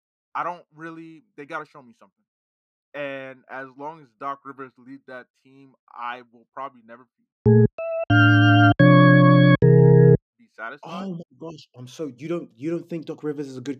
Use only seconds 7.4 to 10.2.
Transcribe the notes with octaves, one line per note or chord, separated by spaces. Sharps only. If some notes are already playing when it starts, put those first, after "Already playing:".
A#2 A3 G#4
E5
A2 D4 F5 F6 G6
C3 F3 D4 C#5 C#6 G#6
C3 E3 G#4 A#4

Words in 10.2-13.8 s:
be satisfied. Oh my gosh, I'm so you don't you don't think Doc Rivers is a good